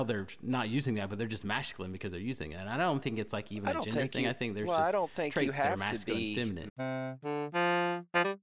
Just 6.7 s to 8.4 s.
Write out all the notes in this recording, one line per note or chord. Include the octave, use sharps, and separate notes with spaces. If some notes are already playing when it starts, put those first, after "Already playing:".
C3
D3
F3
F3
G3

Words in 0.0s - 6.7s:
They're not using that, but they're just masculine because they're using it. And I don't think it's like even a gender thing. you, I think there's well, just I don't think you have to be feminine.